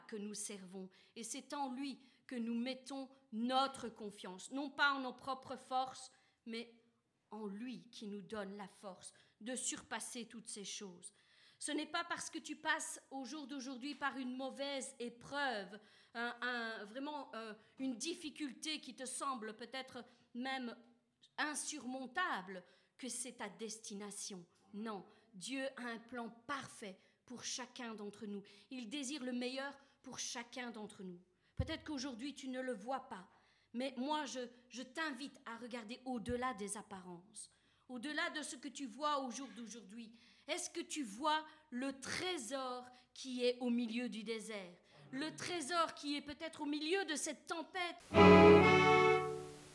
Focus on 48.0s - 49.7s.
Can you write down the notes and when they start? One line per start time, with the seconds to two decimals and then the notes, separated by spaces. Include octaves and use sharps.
48.14 F#2 D3 F#3 E4 G#4
48.61 F#4 A4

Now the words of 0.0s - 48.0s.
que nous servons et c'est en lui que nous mettons notre confiance, non pas en nos propres forces, mais en lui qui nous donne la force de surpasser toutes ces choses. Ce n'est pas parce que tu passes au jour d'aujourd'hui par une mauvaise épreuve, vraiment euh, une difficulté qui te semble peut-être même insurmontable, que c'est ta destination. Non, Dieu a un plan parfait pour chacun d'entre nous. Il désire le meilleur pour chacun d'entre nous. Peut-être qu'aujourd'hui tu ne le vois pas, mais moi je, je t'invite à regarder au-delà des apparences, au-delà de ce que tu vois au jour d'aujourd'hui. Est-ce que tu vois le trésor qui est au milieu du désert? Le trésor qui est peut-être au milieu de cette tempête